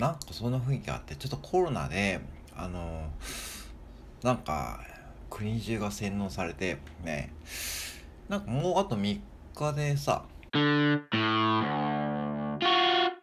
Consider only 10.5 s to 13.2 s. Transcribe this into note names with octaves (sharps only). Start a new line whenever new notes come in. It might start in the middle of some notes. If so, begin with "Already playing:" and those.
D3
A2
D2
F4 F#4